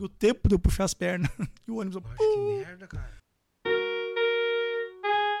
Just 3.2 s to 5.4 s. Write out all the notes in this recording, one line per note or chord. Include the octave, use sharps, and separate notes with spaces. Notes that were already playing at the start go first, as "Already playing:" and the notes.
F#4 A#4
A#4
G#4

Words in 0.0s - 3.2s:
o tempo de eu puxar as pernas. E o ônibus. Que merda, cara.